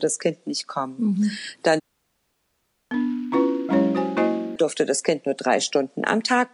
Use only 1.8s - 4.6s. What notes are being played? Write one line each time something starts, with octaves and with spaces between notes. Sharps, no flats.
B3 D4
C#4 E4 F4 B4
F#3 G#3 C#4 E4 G4 C#5
F#4 C5 G#5
A#3 E4 F#4 C5 D#5 G#5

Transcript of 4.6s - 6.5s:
durfte das Kind nur drei Stunden am Tag